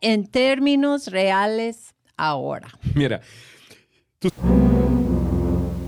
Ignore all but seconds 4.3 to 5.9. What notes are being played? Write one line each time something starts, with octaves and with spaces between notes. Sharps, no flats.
C2 C3 F#3 G#3 A#3 B3
C2 F2